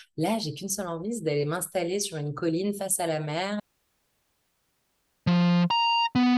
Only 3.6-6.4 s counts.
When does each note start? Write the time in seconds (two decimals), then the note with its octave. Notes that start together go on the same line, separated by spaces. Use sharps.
5.27 F3
5.71 A#5
6.15 B3